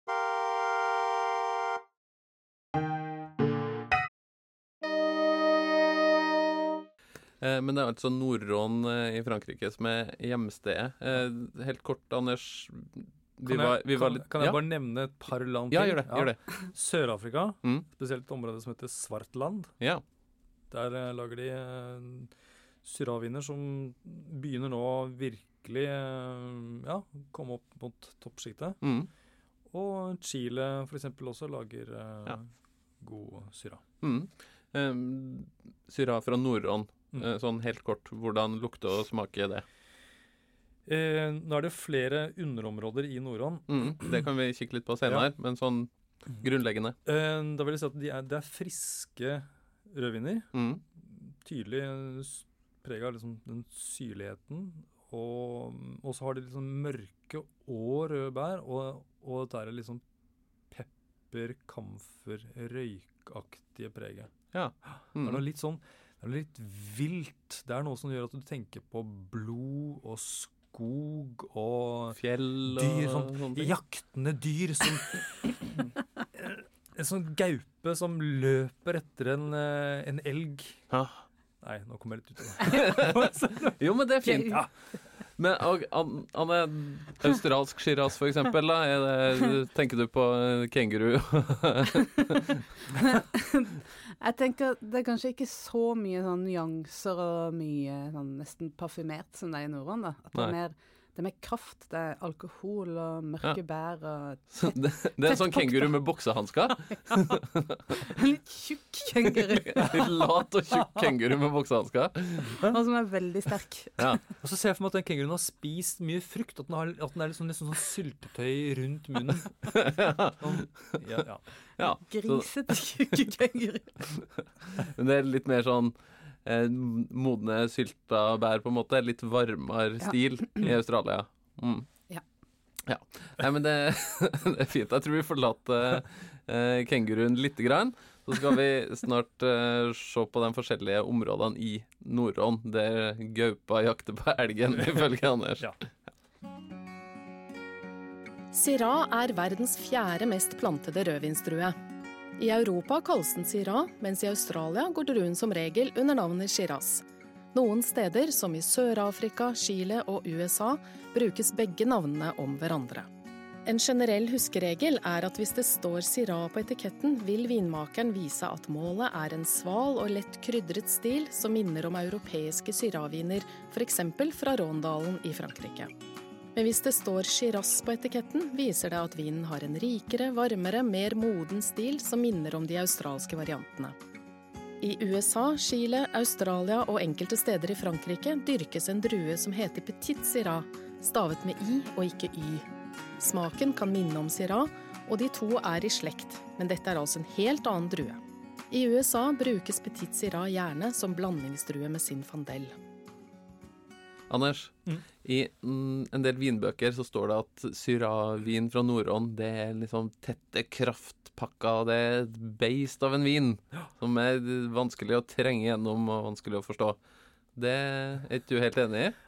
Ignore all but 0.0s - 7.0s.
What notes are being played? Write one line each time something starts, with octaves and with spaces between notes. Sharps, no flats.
G4 A#4 F5 C6
D#3 G5
A#2 D3
F#5 D#6 E6 A#6 B6 D#7
G3 D#4 D#5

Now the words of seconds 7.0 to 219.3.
Eh, men det er altså Nord-Ron eh, i Frankrike som er hjemstedet. Eh, helt kort, Anders. Vi Kan, var, vi var kan, litt kan jeg ja. bare nevne et par land til? ja, gjør det. Gjør det. Sør-Afrika, Mm. spesielt et område som heter Svartland. Ja. Der uh, lager de uh, syraviner som begynner nå å virkelig uh, ja, komme opp mot toppsjiktet. Mm. Og Chile f.eks. også lager uh, god syra. Mm. Um, syra fra Nord-Rån. Mm. Sånn helt kort, hvordan lukter og smaker det? Eh, nå er det flere underområder i Nordhånd. Mm. Det kan vi kikke litt på senere, men sånn grunnleggende. Eh, da vil jeg si at de er, det er friske rødviner. Mm. Tydelig preg av liksom den syrligheten. Og, så har de liksom mørke og røde bær, og, og dette er liksom pepper, kamfer, røykaktige preget. Ja. Det er noe Mm. litt sånn det er litt vilt. Det er noe som gjør at du tenker på blod og skog og Fjell og dyr, sånn sånne ting. jaktende dyr som En sånn gaupe som løper etter en, eh, en elg. Ja. Nei, nå kommer jeg litt ut av det. Jo, men det er fint. Ja. Men og, Anne, australsk shiraz for eksempel, da? Er det, tenker du på eh, kenguru? Jeg tenker det er kanskje ikke så mye sånn nyanser og mye sånn nesten parfymert som det er i Norden, da. At det er, mer, det er mer kraft. Det er alkohol og mørke Ja. bær og Så det, det er en sånn kenguru med boksehansker. en litt tjukk kenguru. Litt lat og tjukk kenguru med boksehansker. og som er veldig sterk. Ja. Og så ser jeg for meg at den kenguruen har spist mye frukt. At den, har, at den er liksom liksom sånn syltetøy rundt munnen. Sånn, ja, ja. ja. Grisete tjukke kenguru. men det er litt mer sånn eh, modne sylta bær, på en måte. Litt varmere Ja. stil i Australia. Mm. Ja. Ja. Nei, men det, det er fint. Jeg tror vi forlater eh, kenguruen lite grann. Så skal vi snart eh, se på de forskjellige områdene i Nordånd, der gaupa jakter på elgen, ifølge Anders. Ja. Syrah er verdens fjerde mest plantede rødvinsdrue. I Europa kalles den Syrah, mens i Australia går druen som regel under navnet Shiraz. Noen steder, som i Sør-Afrika, Chile og USA, brukes begge navnene om hverandre. En generell huskeregel er at hvis det står Syrah på etiketten, vil vinmakeren vise at målet er en sval og lett krydret stil som minner om europeiske Syrah-viner, f.eks. fra Råndalen i Frankrike. Men hvis det står Shiraz på etiketten, viser det at vinen har en rikere, varmere, mer moden stil som minner om de australske variantene. I USA, Chile, Australia og enkelte steder i Frankrike dyrkes en drue som heter Petit Syrah, stavet med i og ikke y. Smaken kan minne om Syrah, og de to er i slekt, men dette er altså en helt annen drue. I USA brukes Petit Syrah gjerne som blandingsdrue med sin fandel. Anders, Mm. i mm, en del vinbøker så står det at Syrah-vin fra Nordånd det er liksom tette kraftpakka, det er et beist av en vin som er vanskelig å trenge gjennom og vanskelig å forstå. Det er ikke du helt enig i?